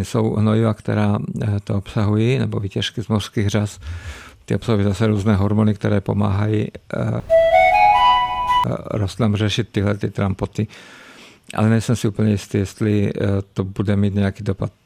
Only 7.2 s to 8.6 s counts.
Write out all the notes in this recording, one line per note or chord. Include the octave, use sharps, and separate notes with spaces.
E5
F#5
G#5
B5
B5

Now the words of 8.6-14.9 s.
rostlinám řešit tyhle ty trampoty. Ale nejsem si úplně jistý, jestli to bude mít nějaký dopad.